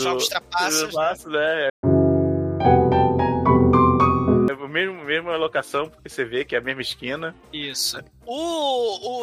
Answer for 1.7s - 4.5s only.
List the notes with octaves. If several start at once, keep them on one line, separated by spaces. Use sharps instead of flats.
F#2 C#3 E3
G5
F1 E2 B2 G3 B3 F#5 G#5
G5 A5
G#5 A#5
F1 E2 B2 G3 B3 B5 C#6
C6 D6
C#6 D#6
B2 G#3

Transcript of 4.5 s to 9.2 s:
É a mesma, mesma locação, porque você vê que é a mesma esquina. Isso. O,